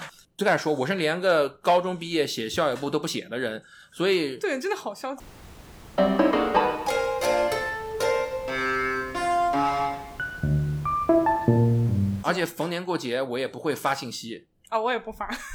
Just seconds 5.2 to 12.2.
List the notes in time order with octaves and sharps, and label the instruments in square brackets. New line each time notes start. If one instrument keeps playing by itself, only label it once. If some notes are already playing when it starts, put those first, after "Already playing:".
[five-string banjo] F#3 G3 C4 D5 E5
C4 D#4 E4 C#5
A#3 D4 F#4 G#4 A4
D#3 F#4 B4 A5 B5
[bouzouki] A#4 C5 G#5
A#3 D4 F4 C5
A4
A#4 C5 A5
[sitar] C3
F4
C#3
[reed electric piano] F#6
D2
D6
E4
A5
A#2
G2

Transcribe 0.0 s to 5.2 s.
就开始说我是连个高中毕业写校友部都不写的人，所以对，真的好消极。